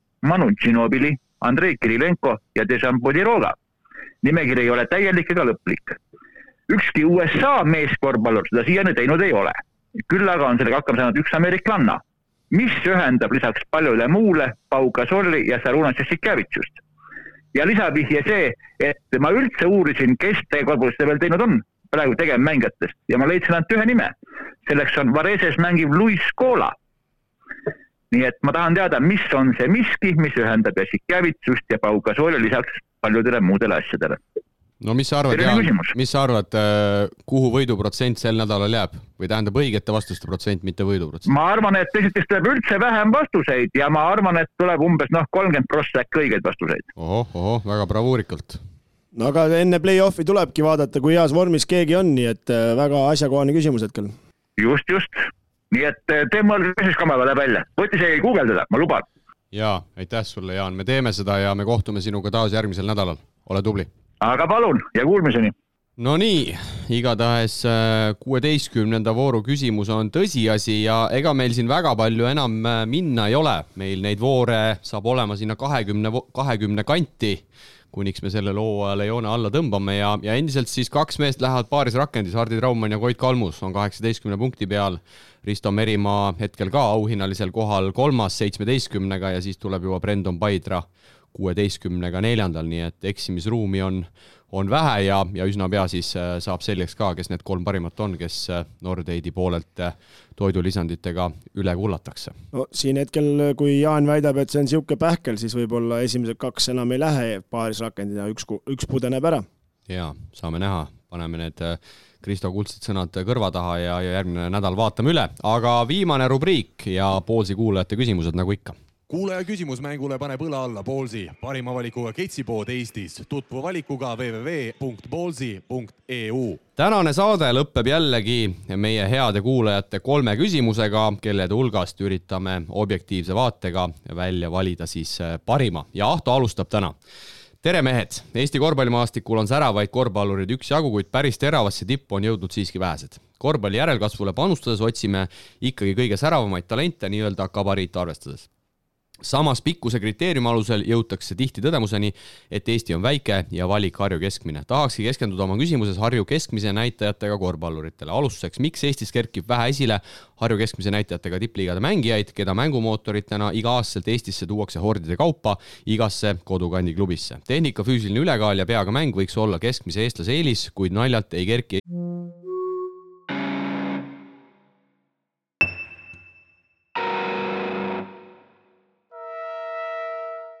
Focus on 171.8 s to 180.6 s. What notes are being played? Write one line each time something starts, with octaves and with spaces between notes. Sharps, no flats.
F3
F#4
C#3 G3
E7
G2 F#4 A#4 B4 A#5
A#4 E5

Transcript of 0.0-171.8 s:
Manu Tšinobili, Andrei Kirilenko ja Dejan Podiroga. nimekiri ei ole täielik ega lõplik. ükski USA meeskorvpallur seda siiani teinud ei ole. küll aga on sellega hakkama saanud üks ameeriklanna, mis ühendab lisaks paljule muule Pau Gasolli ja Sarunas Jassikevitšust. ja lisavihje see, et ma üldse uurisin, kes tegevkorvpallis seda veel teinud on praegu tegevmängijatest ja ma leidsin ainult ühe nime. selleks on Vareses mängiv Luis Scola. nii et ma tahan teada, mis on see miski, mis ühendab Jassikjavitsust ja Pau Gasooli lisaks paljudele muudele asjadele no mis sa arvad, Jaan mis sa arvad, kuhu võiduprotsent sel nädalal jääb või tähendab õigete vastuste protsent, mitte võiduprotsent? ma arvan, et esiteks tuleb üldse vähem vastuseid ja ma arvan, et tuleb umbes noh, kolmkümmend prossa äkki õigeid vastuseid. ohoh, ohoh, väga bravuurikalt. no aga enne play-off'i tulebki vaadata, kui heas vormis keegi on, nii et äh, väga asjakohane küsimus hetkel. just, just. nii et eh, tee mul küsimuskamera läheb välja, võta isegi guugeldada, ma luban. jaa, aitäh sulle, Jaan, me teeme seda ja me kohtume sinuga taas järgmisel nädalal, ole tubli aga palun ja kuulmiseni. Nonii, igatahes äh, kuueteistkümnenda vooru küsimus on tõsiasi ja ega meil siin väga palju enam äh, minna ei ole, meil neid voore saab olema sinna kahekümne, kahekümne kanti, kuniks me selle hooajale joone alla tõmbame ja, ja endiselt siis kaks meest lähevad paaris rakendis, Hardi Traumann ja Koit Kalmus on kaheksateistkümne punkti peal. Risto Merimaa hetkel ka auhinnalisel kohal kolmas seitsmeteistkümnega ja siis tuleb juba Brendon Paidra kuueteistkümnega neljandal, nii et eksimisruumi on, on vähe ja, ja üsna pea siis äh, saab selgeks ka, kes need kolm parimat on, kes äh, Nordeidi poolelt äh, toidulisanditega üle kullatakse. no siin hetkel, kui Jaan väidab, et see on niisugune pähkel, siis võib-olla esimesed kaks enam ei lähe paaris rakendina, üks, üks pudeneb ära. ja saame näha, paneme need Kristo kuldsed sõnad kõrva taha ja, ja järgmine nädal vaatame üle, aga viimane rubriik ja poolsi kuulajate küsimused nagu ikka kuulaja küsimus mängule paneb õla alla Ballsi, parima valikuga ketsipood Eestis. tutvu valikuga www.ballsi.eu. tänane saade lõpeb jällegi meie heade kuulajate kolme küsimusega, kellede hulgast üritame objektiivse vaatega välja valida siis äh, parima ja Ahto alustab täna tere mehed, Eesti korvpallimaastikul on säravaid korvpallureid üksjagu, kuid päris teravasse tippu on jõudnud siiski vähesed. korvpalli järelkasvule panustades otsime ikkagi kõige säravamaid talente nii-öelda gabariite arvestades samas pikkuse kriteeriumi alusel jõutakse tihti tõdemuseni, et Eesti on väike ja valik Harju keskmine. tahakski keskenduda oma küsimuses Harju keskmise näitajatega korvpalluritele. alustuseks, miks Eestis kerkib vähe esile Harju keskmise näitajatega tippliigade mängijaid, keda mängumootoritena iga-aastaselt Eestisse tuuakse hordide kaupa igasse kodukandi klubisse. tehnika, füüsiline ülekaal ja peaga mäng võiks olla keskmise eestlase eelis, kuid naljalt ei kerki